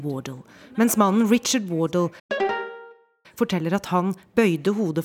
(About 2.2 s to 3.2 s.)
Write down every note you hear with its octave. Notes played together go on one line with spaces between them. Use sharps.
C#5
G4
A#4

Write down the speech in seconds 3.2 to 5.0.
forteller at han bøyde hodet